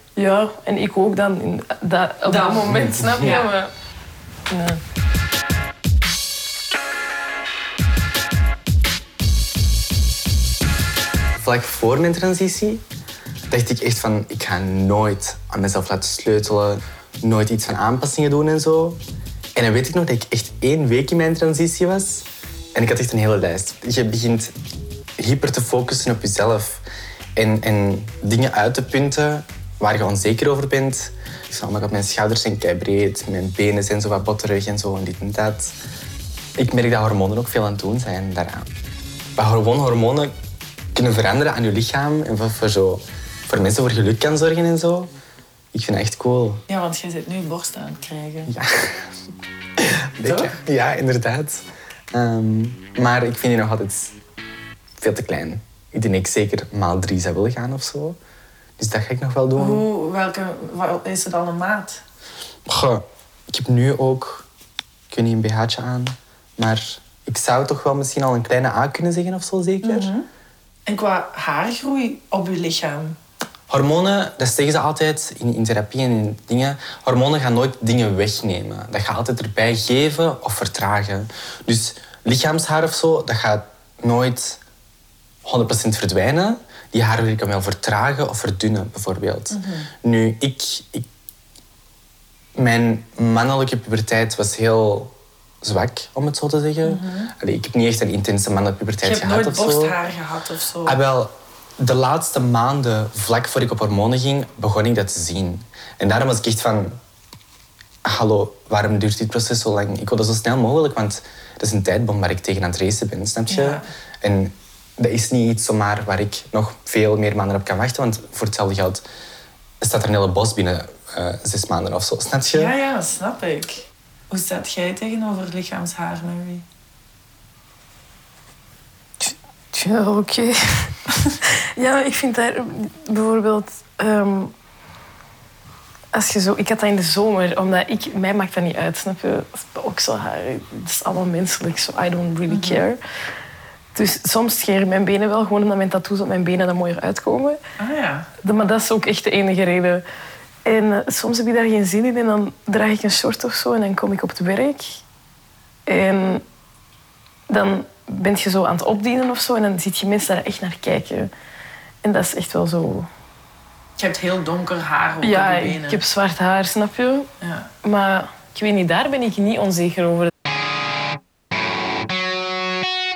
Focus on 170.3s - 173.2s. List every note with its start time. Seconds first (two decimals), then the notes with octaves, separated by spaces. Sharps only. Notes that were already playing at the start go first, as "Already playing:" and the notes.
170.46 D3 G#4
171.52 F#2 A2
172.10 F#3
172.83 F#4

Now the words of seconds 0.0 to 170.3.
Ja, en ik ook dan. In dat, op dat moment, snap je? Ja. Maar. Vlak voor mijn transitie dacht ik echt van, ik ga nooit aan mezelf laten sleutelen, nooit iets van aanpassingen doen en zo. En dan weet ik nog dat ik echt één week in mijn transitie was en ik had echt een hele lijst. Je begint hyper te focussen op jezelf en, en dingen uit te punten waar je onzeker over bent. Ik zei, oh god, mijn schouders zijn breed, mijn benen zijn zo wat botterig en zo en dit en dat. Ik merk dat hormonen ook veel aan het doen zijn daaraan. Maar gewoon hormonen kunnen veranderen aan je lichaam en voor, voor, zo, voor mensen voor geluk kan zorgen en zo. Ik vind dat echt cool. Ja, want je zit nu borsten aan het krijgen. Ja. Beetje. Ja, inderdaad. Ehm, maar ik vind die nog altijd veel te klein. Ik denk dat ik zeker maal drie zou willen gaan of zo. Dus dat ga ik nog wel doen. Hoe, welke, wat, is het al een maat? Goh, ik heb nu ook, ik weet niet, een BH'tje aan. Maar ik zou toch wel misschien al een kleine A kunnen zeggen of zo, zeker. En qua haargroei op je lichaam? Hormonen, dat zeggen ze altijd in, in therapie en in dingen. Hormonen gaan nooit dingen wegnemen. Dat gaat altijd erbij geven of vertragen. Dus lichaamshaar of zo, dat gaat nooit 100% verdwijnen. Die haren kan wel vertragen of verdunnen, bijvoorbeeld. Nu, ik, ik... Mijn mannelijke puberteit was heel zwak, om het zo te zeggen. Allee, ik heb niet echt een intense mannelijke Je puberteit hebt gehad nooit of zo. borsthaar gehad of zo? Ah, wel, de laatste maanden, vlak voor ik op hormonen ging, begon ik dat te zien. En daarom was ik echt van... Hallo, waarom duurt dit proces zo lang? Ik wil dat zo snel mogelijk, want dat is een tijdbom waar ik tegen aan het racen ben, snap je? Ja. En dat is niet iets zomaar waar ik nog veel meer maanden op kan wachten, want voor hetzelfde geld staat er een hele bos binnen eh, zes maanden of zo, snap je? Ja, ja, snap ik. Hoe staat jij tegenover lichaamshaar, Mary? Wel oké. ja, ik vind daar bijvoorbeeld... ehm, als je zo, ik had dat in de zomer, omdat ik, mij maakt dat niet uit, snap je? Ook zo haar, het is allemaal menselijk, so I don't really care. Dus soms scheren mijn benen wel, gewoon omdat mijn tattoos op mijn benen dan mooier uitkomen. Ah ja. De- Maar dat is ook echt de enige reden. En eh, soms heb ik daar geen zin in en dan draag ik een short of zo en dan kom ik op het werk. En dan ben je zo aan het opdienen of zo en dan ziet je mensen daar echt naar kijken. En dat is echt wel zo... Je hebt heel donker haar op Ja, je benen. ik heb zwart haar, snap je? Ja. Maar ik weet niet, daar ben ik niet onzeker over.